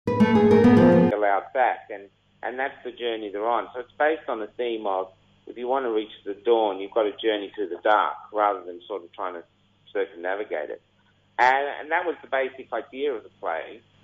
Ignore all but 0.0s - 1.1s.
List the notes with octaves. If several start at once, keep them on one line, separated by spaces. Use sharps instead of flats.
B4
A3
G#4
A#4
B3
F3
B3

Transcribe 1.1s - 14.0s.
allowed back. And, and that's the journey they're on. So it's based on the theme of if you want to reach the dawn, you've got to journey through the dark rather than sort of trying to circumnavigate it. And, and that was the basic idea of the play.